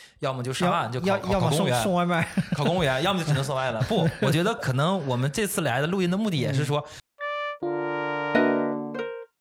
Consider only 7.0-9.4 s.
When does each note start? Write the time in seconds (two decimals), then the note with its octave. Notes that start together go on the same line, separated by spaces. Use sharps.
7.21 D5 A6
7.63 D3 F4 A#4
8.35 A#3 D4 F#4 B4 D#5 E5
8.94 A#4 C5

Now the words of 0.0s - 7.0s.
要么就上岸就考考公务员，送外卖，考公务员，要么就只能送外了。不， 我觉得可能我们这次来的录音的目的也是说，